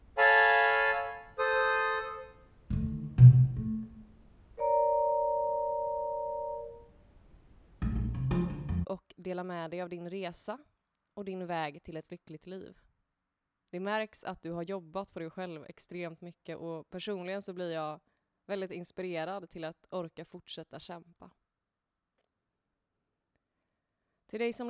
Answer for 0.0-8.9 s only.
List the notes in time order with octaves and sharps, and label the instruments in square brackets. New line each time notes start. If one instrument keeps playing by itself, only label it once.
[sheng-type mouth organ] A4 C#5 F5 G#5 A5 B5
A4 C5 D#6
[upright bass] D2 D#3
B2
A1
A3
[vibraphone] A#4 C#5 D5 A#5
[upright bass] A1
A#1
C3
F3
D3
F2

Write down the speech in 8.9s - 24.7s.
och delar med dig av din resa och din väg till ett lyckligt liv. Det märks att du har jobbat på dig själv extremt mycket och personligen så blir jag väldigt inspirerad till att orka fortsätta kämpa. Till dig som